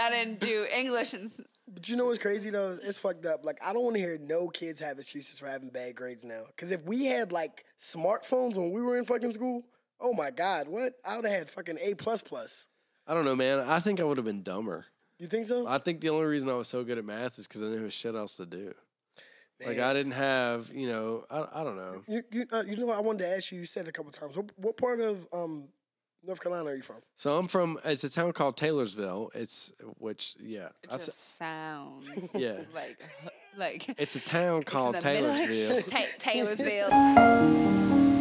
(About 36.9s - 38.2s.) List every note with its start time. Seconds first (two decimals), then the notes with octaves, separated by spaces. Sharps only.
36.91 C#4 G#5
37.16 A#3 F5
37.41 D#3
37.65 G3
37.90 C#4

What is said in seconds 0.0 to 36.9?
I didn't do English and But you know what's crazy though? It's fucked up. Like I don't want to hear no kids have excuses for having bad grades now. Because if we had like smartphones when we were in fucking school, oh my god, what? I would have had fucking A plus plus. I don't know, man. I think I would have been dumber. You think so? I think the only reason I was so good at math is because I knew shit else to do. Like I didn't have, you know, I, I don't know. you you, uh, you know what I wanted to ask you. You said a couple times. What, what part of um, North Carolina are you from? So I'm from. It's a town called Taylorsville. It's which, yeah, it I s- just sounds Yeah. like like It's a town called the middle- Taylorsville. Ta- Taylorsville.